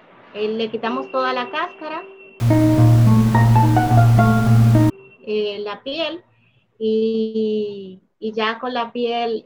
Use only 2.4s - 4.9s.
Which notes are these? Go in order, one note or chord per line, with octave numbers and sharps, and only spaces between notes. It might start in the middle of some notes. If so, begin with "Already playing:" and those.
Already playing: A#2
D#4
A#2
A3
A#2 A#5
A5
D#4
F#5
A#2
F5
A3 F5
A#2
D#4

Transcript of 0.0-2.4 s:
eh, le quitamos toda la cáscara,